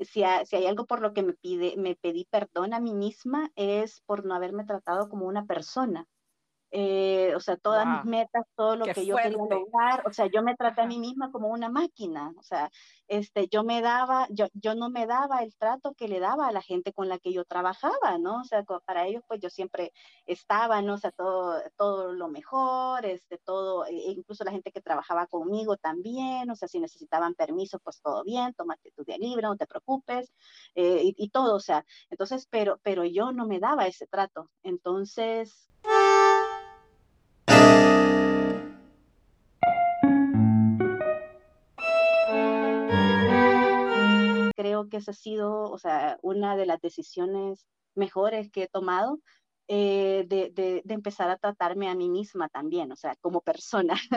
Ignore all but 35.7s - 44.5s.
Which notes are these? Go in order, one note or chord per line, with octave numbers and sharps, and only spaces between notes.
G4 A4
C2 A#3 D4 G#4 D#5 E5
F5
C#4
A2
F#4
D#5
E5 E6
A3 C#4
G2 A#4 G#6
B3 G4
G#3 A#4 F6